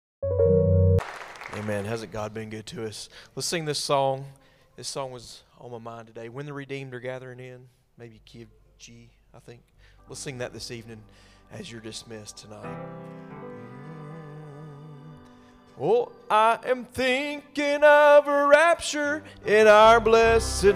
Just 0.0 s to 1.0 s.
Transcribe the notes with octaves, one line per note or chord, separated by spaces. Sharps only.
F#2 C#5
B4
A#4 C#5
D#3 F#3
F#2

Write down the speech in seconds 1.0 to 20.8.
Amen. Hasn't God been good to us? Let's sing this song. This song was on my mind today. When the redeemed are gathering in, maybe key G, I think. Let's sing that this evening as you're dismissed tonight. Mm. Oh, I am thinking of a rapture in our blessed